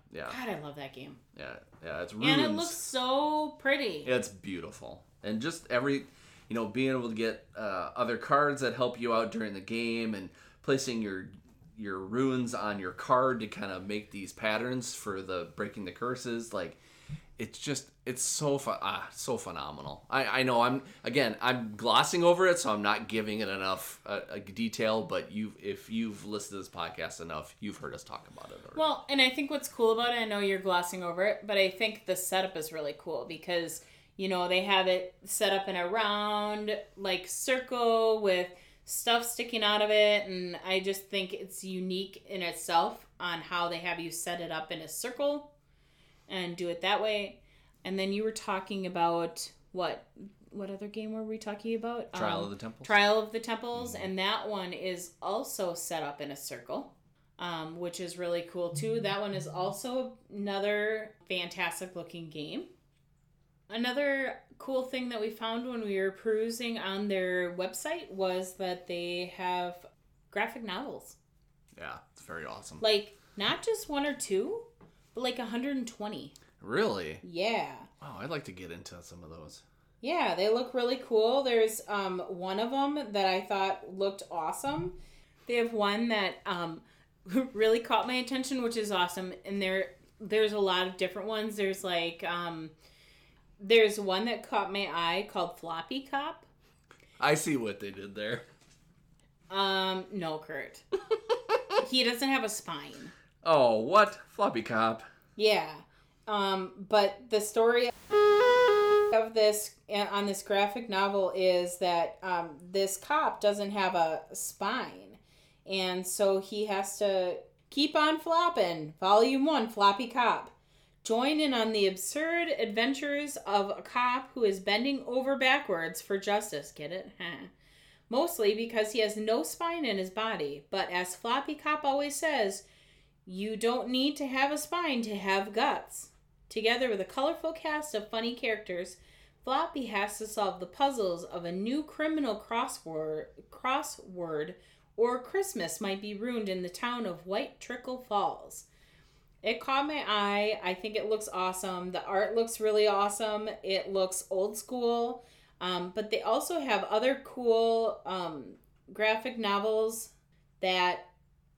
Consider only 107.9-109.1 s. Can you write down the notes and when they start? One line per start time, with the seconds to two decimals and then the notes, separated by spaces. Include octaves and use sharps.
108.12 G#4
108.40 B4
108.68 G#4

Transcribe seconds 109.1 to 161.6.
of this uh, on this graphic novel is that um, this cop doesn't have a spine, and so he has to keep on flopping. Volume one, floppy cop. Join in on the absurd adventures of a cop who is bending over backwards for justice. Get it? Huh. Mostly because he has no spine in his body, but as Floppy Cop always says, you don't need to have a spine to have guts. Together with a colorful cast of funny characters, Floppy has to solve the puzzles of a new criminal crossword, crossword or Christmas might be ruined in the town of White Trickle Falls. It caught my eye. I think it looks awesome. The art looks really awesome. It looks old school. Um, but they also have other cool um, graphic novels that